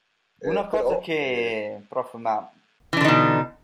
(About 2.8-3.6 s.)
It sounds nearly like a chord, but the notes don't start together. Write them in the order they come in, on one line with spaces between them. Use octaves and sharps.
E3 D4 D3 D#4 B2